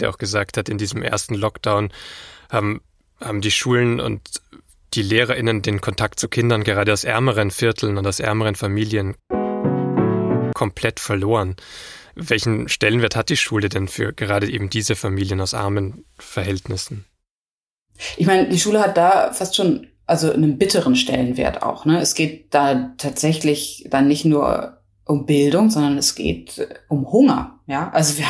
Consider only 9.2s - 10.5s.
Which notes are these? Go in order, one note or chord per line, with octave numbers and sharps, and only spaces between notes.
G#3 B3 F#4
C#3 F#3 B3
A2 F#3 A3 E4
B2 A3 D4